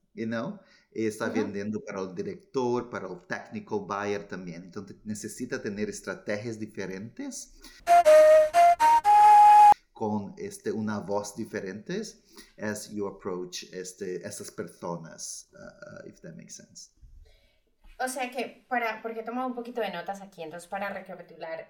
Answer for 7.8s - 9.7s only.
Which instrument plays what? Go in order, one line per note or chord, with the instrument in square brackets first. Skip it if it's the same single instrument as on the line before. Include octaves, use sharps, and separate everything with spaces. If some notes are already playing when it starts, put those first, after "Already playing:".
[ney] F5
D#5
F5
A#5
G#5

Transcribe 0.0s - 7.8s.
you know, está vendiendo para el director, para el technical buyer también. Entonces necesita tener estrategias diferentes